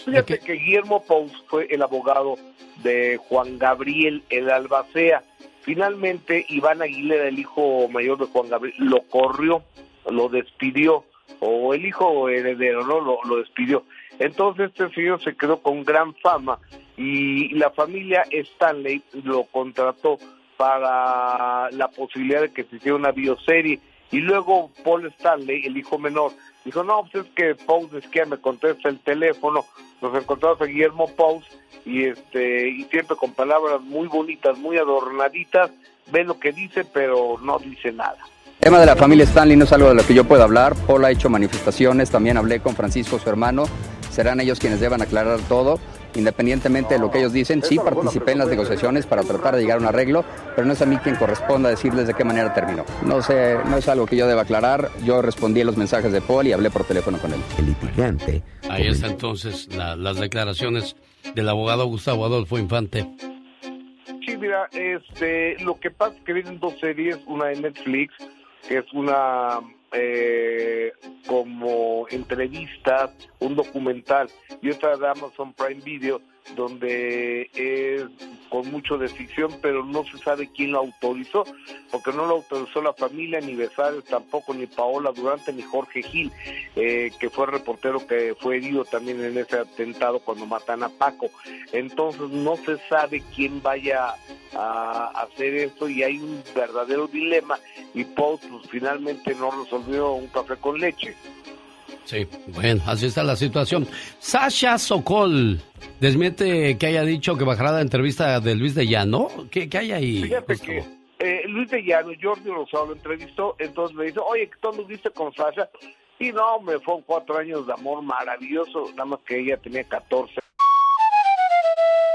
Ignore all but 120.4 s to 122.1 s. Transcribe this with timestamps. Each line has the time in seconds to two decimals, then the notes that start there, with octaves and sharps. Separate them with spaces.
120.59 C#6
120.98 A5
121.11 G#5
121.24 G5
121.37 F#5
121.50 F5
121.63 E5
121.77 E5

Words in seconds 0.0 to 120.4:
Fíjate que Guillermo Pous fue el abogado de Juan Gabriel el Albacea. Finalmente, Iván Aguilera, el hijo mayor de Juan Gabriel, lo corrió, lo despidió, o el hijo heredero, ¿no? Lo, lo despidió. Entonces este señor se quedó con gran fama y la familia Stanley lo contrató para la posibilidad de que se hiciera una bioserie. Y luego Paul Stanley, el hijo menor, dijo, no, pues es que Pous que me contesta el teléfono. Nos encontramos a Guillermo Pous y, este, y siempre con palabras muy bonitas, muy adornaditas, ve lo que dice, pero no dice nada. Tema de la familia Stanley no es algo de lo que yo pueda hablar. Paul ha hecho manifestaciones, también hablé con Francisco, su hermano. Serán ellos quienes deban aclarar todo independientemente de lo que ellos dicen, sí participé en las negociaciones para tratar de llegar a un arreglo, pero no es a mí quien corresponda decirles de qué manera terminó. No sé, no es algo que yo deba aclarar. Yo respondí a los mensajes de Paul y hablé por teléfono con él. El litigante. Ahí está entonces las declaraciones del abogado Gustavo Adolfo Infante. Sí, mira, este, lo que pasa es que vienen dos series, una de Netflix, que es una eh, como entrevistas, un documental y otra de Amazon Prime Video donde es con mucho de ficción, pero no se sabe quién lo autorizó, porque no lo autorizó la familia, ni Besares tampoco, ni Paola Durante, ni Jorge Gil, eh, que fue reportero que fue herido también en ese atentado cuando matan a Paco. Entonces no se sabe quién vaya a hacer esto y hay un verdadero dilema y Paul pues, finalmente no resolvió un café con leche. Sí, bueno, así está la situación. Sasha Sokol desmiente que haya dicho que bajará la entrevista de Luis de Llano. ¿Qué, qué hay ahí? Fíjate que eh, Luis de Llano, Jordi Rosado lo entrevistó, entonces me dice, oye, ¿qué tú viste con Sasha? Y no, me fueron cuatro años de amor maravilloso, nada más que ella tenía 14